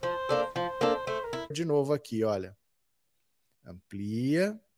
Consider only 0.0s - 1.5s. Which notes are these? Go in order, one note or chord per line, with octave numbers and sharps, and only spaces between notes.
F3 C5
A#3 D4 A4
F3 C5
A#3 D4 A4
A3 C5
A#4
E4